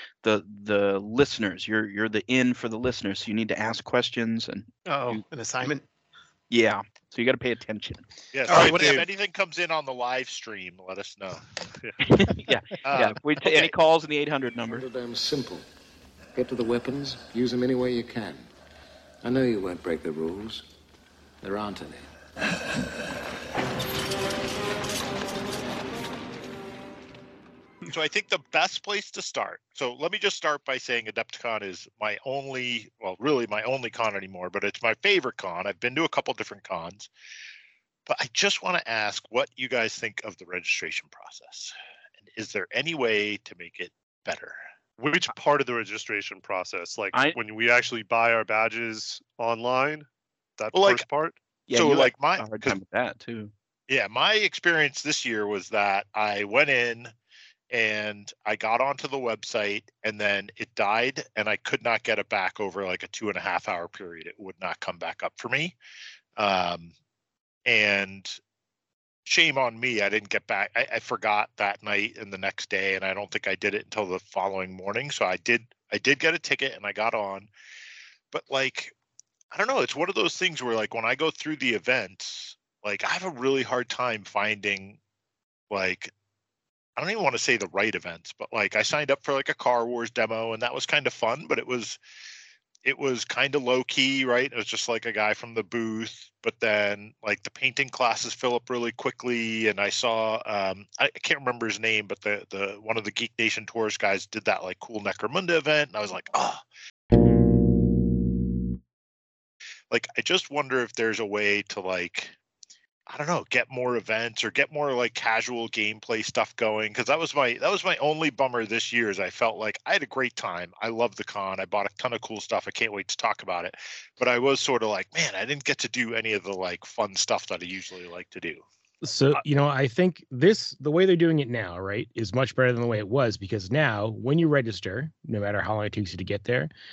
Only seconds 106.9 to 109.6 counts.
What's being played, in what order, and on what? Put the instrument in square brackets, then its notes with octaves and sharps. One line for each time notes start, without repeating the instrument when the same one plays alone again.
[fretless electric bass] B1 A#2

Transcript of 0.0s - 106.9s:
the the listeners. You're you're the in for the listeners. So you need to ask questions and Oh, an assignment. yeah. So you got to pay attention. Yes. All right, if anything comes in on the live stream, let us know. yeah, Uh, yeah. We ta- okay. any calls in the 800 number. Real damn simple. Get to the weapons, use them any way you can. I know you won't break the rules. There aren't any. So I think the best place to start. So let me just start by saying Adepticon is my only, well, really my only con anymore, but it's my favorite con. I've been to a couple different cons. But I just want to ask what you guys think of the registration process. And is there any way to make it better? Which part of the registration process? Like I- when we actually buy our badges online? That Well, like- first part? Yeah, so like my hard time with that too. Yeah, my experience this year was that I went in and I got onto the website and then it died and I could not get it back over like a two and a half hour period. It would not come back up for me. Um, and shame on me. I didn't get back. I, I forgot that night and the next day, and I don't think I did it until the following morning. So I did I did get a ticket and I got on. But like I don't know, it's one of those things where like when I go through the events, like I have a really hard time finding like I don't even want to say the right events, but like I signed up for like a Car Wars demo and that was kind of fun, but it was it was kind of low key, right? It was just like a guy from the booth, but then like the painting classes fill up really quickly and I saw um I, I can't remember his name, but the the one of the Geek Nation tours guys did that like cool Necromunda event and I was like, "Oh,